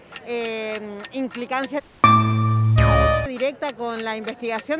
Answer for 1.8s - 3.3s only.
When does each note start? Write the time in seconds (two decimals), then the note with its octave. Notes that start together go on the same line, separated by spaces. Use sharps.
2.04 A2 D6
2.78 C#2 D5 D#5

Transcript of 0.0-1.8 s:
eh, implicancia